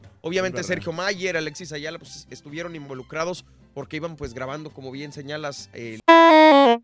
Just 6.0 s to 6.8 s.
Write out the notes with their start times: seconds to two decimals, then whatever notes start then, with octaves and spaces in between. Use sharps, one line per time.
6.08 E4
6.30 D#4
6.52 C#4
6.66 A#3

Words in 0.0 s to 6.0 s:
Sí, Obviamente. Sergio Mayer, Alexis Ayala, pues estuvieron involucrados porque iban pues grabando, como bien señalas, el